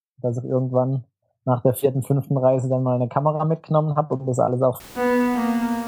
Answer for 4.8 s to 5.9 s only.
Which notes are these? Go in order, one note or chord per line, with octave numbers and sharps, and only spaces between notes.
B3
A#3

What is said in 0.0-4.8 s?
dass ich irgendwann nach der vierten, fünften Reise dann mal eine Kamera mitgenommen habe, um das alles auch